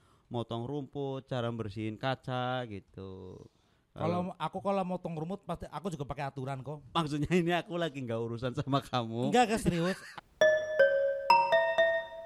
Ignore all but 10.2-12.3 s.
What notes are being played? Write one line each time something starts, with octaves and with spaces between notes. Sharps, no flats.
D#5
C#5
A#5
E5
E5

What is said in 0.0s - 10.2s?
motong rumput, cara bersihin kaca gitu. Kalau aku kalau motong rumput pasti aku juga pakai aturan kok. maksudnya ini aku lagi nggak urusan sama kamu. Enggak, enggak serius.